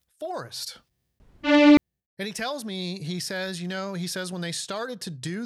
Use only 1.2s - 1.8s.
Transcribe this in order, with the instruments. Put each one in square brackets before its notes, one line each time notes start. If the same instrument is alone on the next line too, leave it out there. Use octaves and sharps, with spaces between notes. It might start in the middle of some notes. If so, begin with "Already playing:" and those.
[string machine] D4